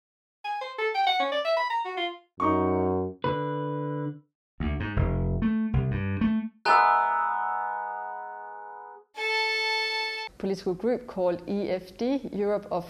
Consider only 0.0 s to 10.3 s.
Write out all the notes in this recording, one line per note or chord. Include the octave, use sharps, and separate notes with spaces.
G#5
C5
A4
G5
F#5
C#4
D5
E5
B5
A#5
F#4
F4
F#2 D#4 C#6
D3 B4
D2
G#2
F1
A3
C2
G2
A3
G#3 B3 G#5 A#5 E6 F#6
A4 A5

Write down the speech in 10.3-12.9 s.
political group called EFD, Europe of